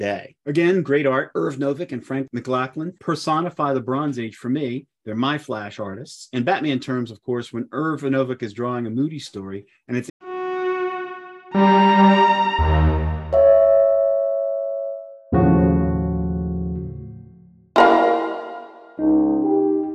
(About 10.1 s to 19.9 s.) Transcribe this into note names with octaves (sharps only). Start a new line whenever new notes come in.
F#4
G3 A#5
D#2
C#5 E5
D#2 A2 C#3 F3 A3 F#4
E4 A#4 F5
C#2 D#4
G4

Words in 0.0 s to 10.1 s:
day. Again, great art. Irv Novick and Frank McLaughlin personify the Bronze Age for me. They're my Flash artists. And Batman terms, of course, when Irv Novick is drawing a moody story and it's